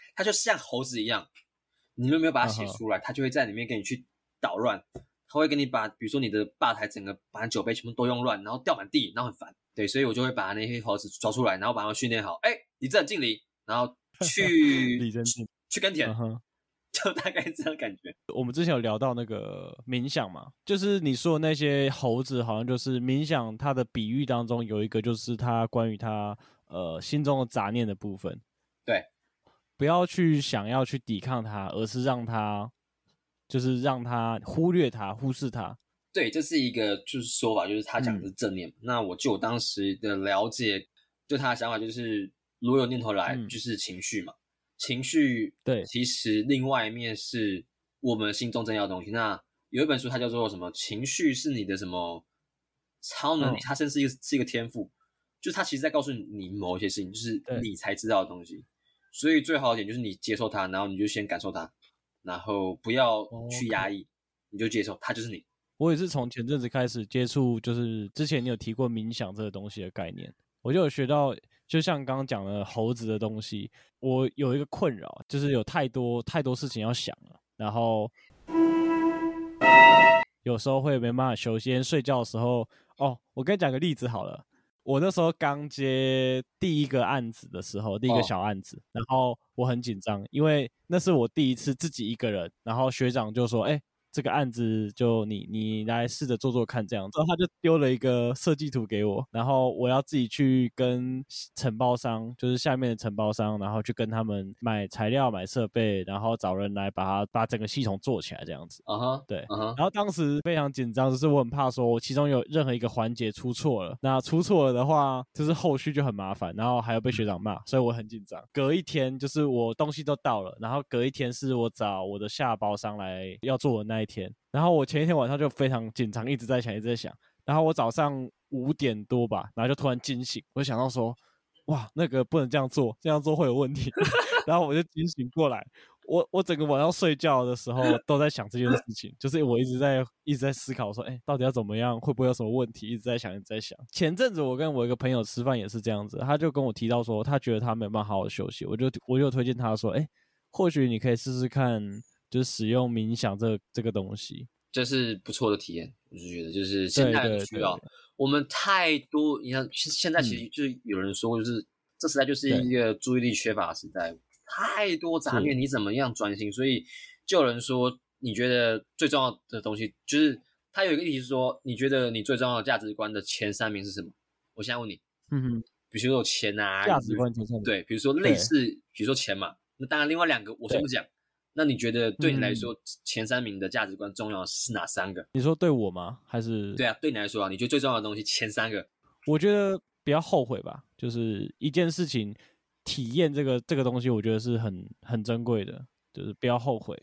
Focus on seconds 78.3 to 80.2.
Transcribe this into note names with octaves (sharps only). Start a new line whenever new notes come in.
E4
E5 A#5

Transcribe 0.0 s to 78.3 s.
它就像猴子一样，你如果没有把它写出来，它就会在里面给你去捣乱。它会给你把，比如说你的吧台整个把酒杯全部都用乱，然后掉满地，然后很烦。对，所以我就会把那些猴子抓出来，然后把它们训练好。哎，立正敬礼，然后去 去耕田，uh huh. 就大概这样感觉。我们之前有聊到那个冥想嘛，就是你说的那些猴子，好像就是冥想。它的比喻当中有一个，就是它关于它呃心中的杂念的部分。对，不要去想要去抵抗它，而是让它。就是让它忽略它，忽视它。对，这是一个就是说法，就是他讲的是正念。嗯、那我就我当时的了解，对他的想法就是，如果有念头来，就是情绪嘛。嗯、情绪对，其实另外一面是我们心中重要的东西。那有一本书，它叫做什么？情绪是你的什么超能力？它甚至是一个是一个天赋，就是它其实在告诉你某一些事情，就是你才知道的东西。所以最好的点就是你接受它，然后你就先感受它。然后不要去压抑，Okay. 你就接受，它就是你。我也是从前阵子开始接触，就是之前你有提过冥想这个东西的概念，我就有学到，就像刚刚讲的猴子的东西，我有一个困扰，就是有太多太多事情要想了，然后